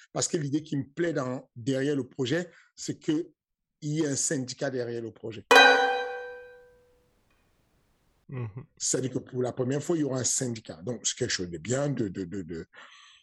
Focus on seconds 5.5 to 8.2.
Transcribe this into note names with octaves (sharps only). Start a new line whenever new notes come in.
B4 G5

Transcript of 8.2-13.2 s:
Mhm. C'est-à-dire que pour la première fois, il y aura un syndicat. Donc, c'est quelque chose de bien, de, de, de, de